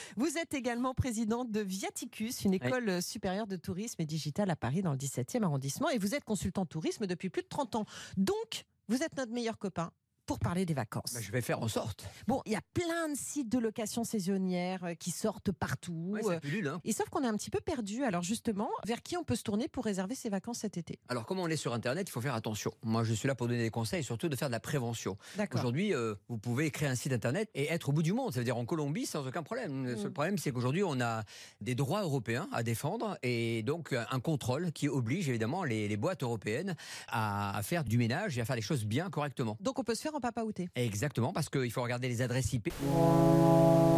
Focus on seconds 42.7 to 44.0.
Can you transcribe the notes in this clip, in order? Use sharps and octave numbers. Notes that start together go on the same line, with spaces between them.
C#3 E3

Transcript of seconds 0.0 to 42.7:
Vous êtes également présidente de Viaticus, une école supérieure de tourisme et digital à Paris dans le 17e arrondissement. Et vous êtes consultant tourisme depuis plus de 30 ans. Donc, vous êtes notre meilleur copain pour parler des vacances. Bah, je vais faire en sorte. Bon, il y a plein de sites de location saisonnière euh, qui sortent partout. Ouais, Euh, ça pullule, hein. Et sauf qu'on est un petit peu perdu. Alors justement, vers qui on peut se tourner pour réserver ses vacances cet été? Alors, comme on est sur Internet, il faut faire attention. Moi, je suis là pour donner des conseils et surtout de faire de la prévention. Aujourd'hui, euh, vous pouvez créer un site internet et être au bout du monde. Ça veut dire en Colombie sans aucun problème. Le seul problème, c'est qu'aujourd'hui, on a des droits européens à défendre et donc euh, un contrôle qui oblige évidemment les, les boîtes européennes à, à faire du ménage et à faire les choses bien correctement. Donc on peut se faire en papaouté. Exactement, parce qu'il faut regarder les adresses IP.